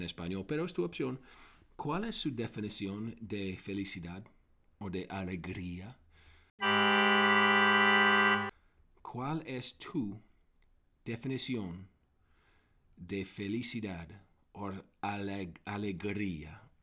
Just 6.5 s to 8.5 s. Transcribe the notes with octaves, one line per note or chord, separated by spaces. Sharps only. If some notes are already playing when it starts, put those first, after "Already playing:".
G#2 G4 B5